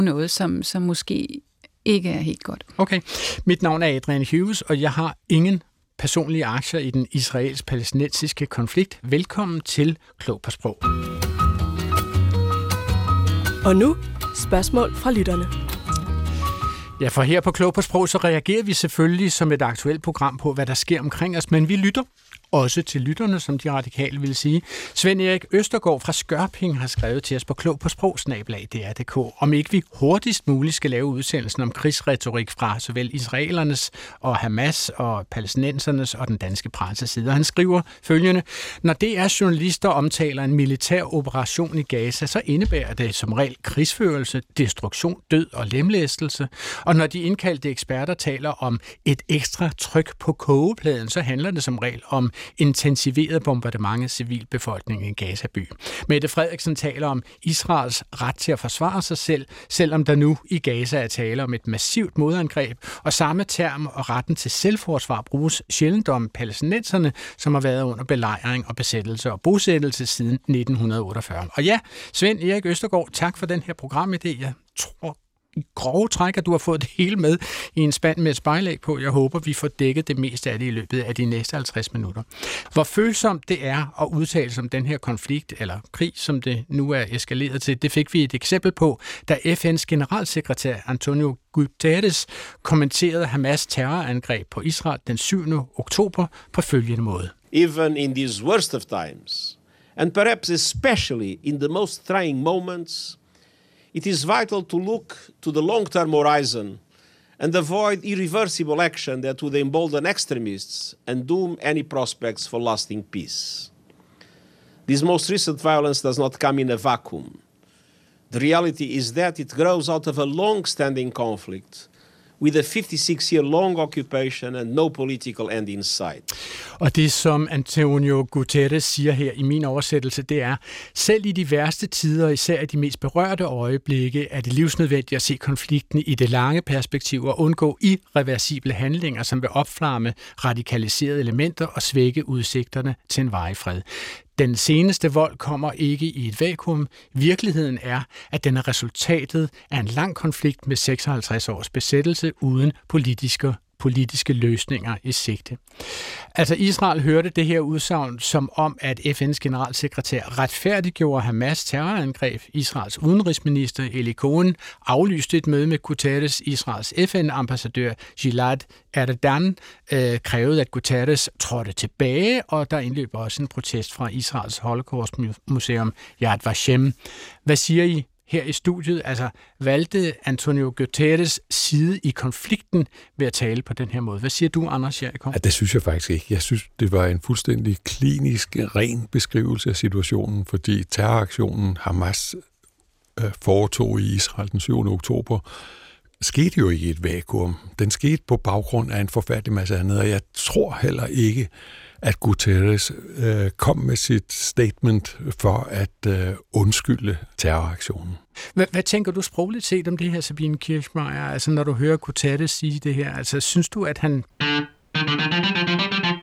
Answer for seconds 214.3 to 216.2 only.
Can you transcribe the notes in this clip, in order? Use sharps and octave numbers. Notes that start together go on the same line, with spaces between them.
D3
D#3
D3
D#3
F3
G3
F3
F3
G3
G3
F3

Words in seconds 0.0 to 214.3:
noget, som, som måske ikke er helt godt. Okay. Mit navn er Adrian Hughes, og jeg har ingen personlige aktier i den israels-palæstinensiske konflikt. Velkommen til Klog på Sprog. Og nu spørgsmål fra lytterne. Ja, for her på Klog på Sprog, så reagerer vi selvfølgelig som et aktuelt program på, hvad der sker omkring os, men vi lytter også til lytterne, som de radikale vil sige. Svend Erik Østergaard fra Skørping har skrevet til os på klog på sprogsnabelag.dr.dk, om ikke vi hurtigst muligt skal lave udsendelsen om krigsretorik fra såvel israelernes og Hamas og palæstinensernes og den danske presse side. Han skriver følgende, når det er journalister omtaler en militær operation i Gaza, så indebærer det som regel krigsførelse, destruktion, død og lemlæstelse. Og når de indkaldte eksperter taler om et ekstra tryk på kogepladen, så handler det som regel om intensiveret bombardement af civilbefolkningen i Gaza-by. Mette Frederiksen taler om Israels ret til at forsvare sig selv, selvom der nu i Gaza er tale om et massivt modangreb, og samme term og retten til selvforsvar bruges sjældent om palæstinenserne, som har været under belejring og besættelse og bosættelse siden 1948. Og ja, Svend Erik Østergaard, tak for den her programidé. Jeg tror i grove træk, at du har fået det hele med i en spand med et spejlæg på. Jeg håber, vi får dækket det meste af det i løbet af de næste 50 minutter. Hvor følsomt det er at udtale sig om den her konflikt, eller krig, som det nu er eskaleret til, det fik vi et eksempel på, da FN's generalsekretær Antonio Guterres kommenterede Hamas terrorangreb på Israel den 7. oktober på følgende måde. Even in these worst of times, and perhaps especially in the most trying moments, it is vital to look to the long term horizon and avoid irreversible action that would embolden extremists and doom any prospects for lasting peace. This most recent violence does not come in a vacuum. The reality is that it grows out of a long standing conflict with a 56 year long occupation and no political end in sight. Og det, som Antonio Guterres siger her i min oversættelse, det er, selv i de værste tider, især i de mest berørte øjeblikke, er det livsnødvendigt at se konflikten i det lange perspektiv og undgå irreversible handlinger, som vil opflamme radikaliserede elementer og svække udsigterne til en varig fred. Den seneste vold kommer ikke i et vakuum. Virkeligheden er, at den er resultatet af en lang konflikt med 56 års besættelse uden politiske politiske løsninger i sigte. Altså Israel hørte det her udsagn som om, at FN's generalsekretær retfærdiggjorde Hamas terrorangreb. Israels udenrigsminister Eli Cohen aflyste et møde med Guterres. Israels FN-ambassadør Gilad Erdan øh, krævede, at Guterres trådte tilbage, og der indløb også en protest fra Israels Holocaust-museum Yad Vashem. Hvad siger I her i studiet, altså valgte Antonio Guterres side i konflikten ved at tale på den her måde. Hvad siger du, Anders Jakob? Ja, det synes jeg faktisk ikke. Jeg synes, det var en fuldstændig klinisk, ren beskrivelse af situationen, fordi terroraktionen Hamas øh, foretog i Israel den 7. oktober, skete jo ikke i et vakuum. Den skete på baggrund af en forfærdelig masse andet, og jeg tror heller ikke, at Guterres øh, kom med sit statement for at øh, undskylde terroraktionen. Hvad, hvad tænker du sprogligt set om det her, Sabine Kirchmeier? Altså, når du hører Kutatte sige det her, altså, synes du, at han